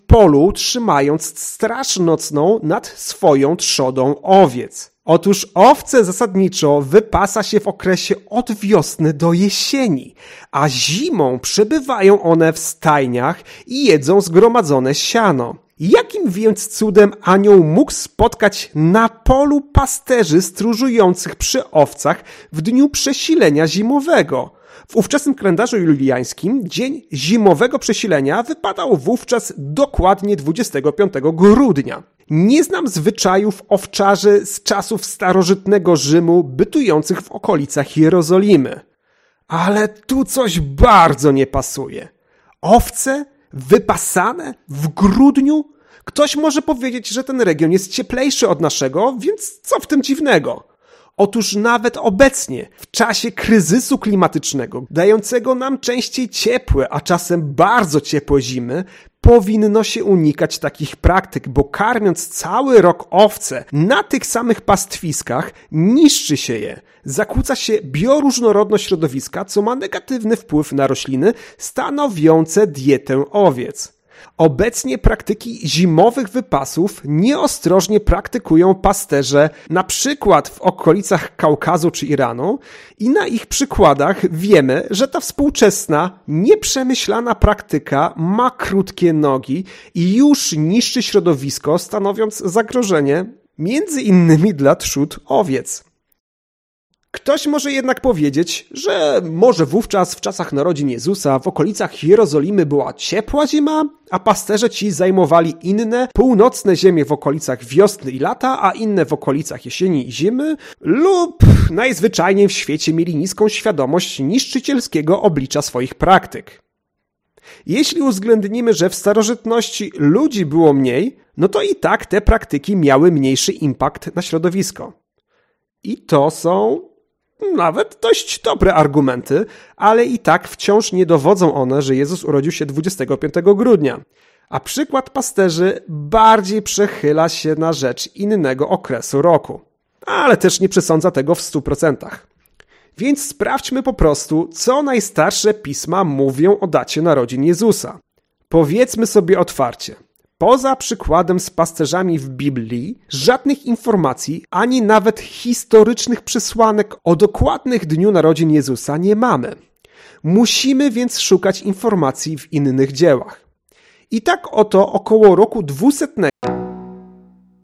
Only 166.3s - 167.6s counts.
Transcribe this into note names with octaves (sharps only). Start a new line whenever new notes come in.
B1 B2 B3